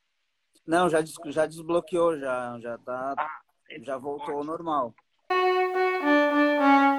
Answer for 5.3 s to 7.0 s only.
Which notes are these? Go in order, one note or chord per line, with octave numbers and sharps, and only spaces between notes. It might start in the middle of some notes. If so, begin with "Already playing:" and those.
Already playing: F#4
F#4
D4
D4
C#4